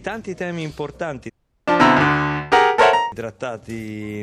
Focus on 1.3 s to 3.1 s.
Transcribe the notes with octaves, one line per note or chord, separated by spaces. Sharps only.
F3 D4
B2 D3 C4 E4 A#5 E6
D2 D3
G4 G#4 A#4 F#5 A#5
A4 A#4 C5 C#5 E5 F#5
A#5